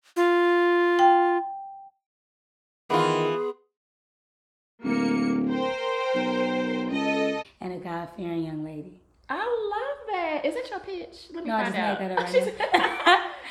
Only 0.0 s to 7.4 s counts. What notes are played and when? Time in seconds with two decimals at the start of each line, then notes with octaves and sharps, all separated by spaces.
0.16 F4
0.99 G5
2.90 D#3 E3 B3 F4 G#4 C6
4.84 D1 A#3 C#7
5.49 A#4 C5 G5
6.15 B1
6.91 C#2 A4 D#5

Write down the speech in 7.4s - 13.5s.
and a God fearing young lady. I love that. Is it your pitch? Let me No, I just out. made that up right